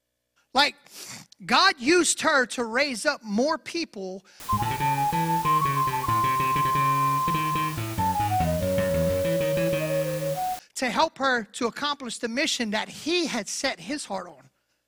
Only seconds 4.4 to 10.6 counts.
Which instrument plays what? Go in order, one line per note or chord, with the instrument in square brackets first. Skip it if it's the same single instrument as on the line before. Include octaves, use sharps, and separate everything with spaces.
[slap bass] G#2 [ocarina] C6
[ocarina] G#5
[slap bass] A2 [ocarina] A5
[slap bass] C3
[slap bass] C#3 [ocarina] A5
[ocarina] G#5
[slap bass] E3 [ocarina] A5
[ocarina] A5
[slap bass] D#3 [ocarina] C6
[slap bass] C#3 [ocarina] C#6
[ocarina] C6
[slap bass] C3 [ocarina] A5
[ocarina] C#6
[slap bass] A2 [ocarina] C6
[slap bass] C3
C3
C#3
C3
C#3
E3
D#3
D#3
A2
[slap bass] F#2 [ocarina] A5
[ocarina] G#5
[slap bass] G#2
[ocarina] F#5
[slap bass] E2
[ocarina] D#5
[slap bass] F#2 [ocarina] C#5
[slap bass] F#2
E2
F#2
E3
D#3
E3
D#3
[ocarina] D#5
C#5
C5
C#5
F#5